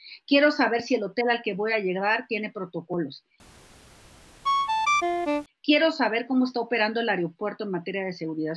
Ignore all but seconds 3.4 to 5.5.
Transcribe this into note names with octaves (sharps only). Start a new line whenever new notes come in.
C#6
A5
D6
F4
D4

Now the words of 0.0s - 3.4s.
Quiero saber si el hotel al que voy a llegar tiene protocolos.